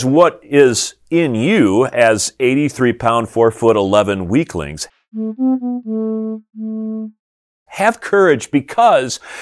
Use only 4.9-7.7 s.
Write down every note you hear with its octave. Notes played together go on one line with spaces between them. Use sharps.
A3
C4
B3
A3
A3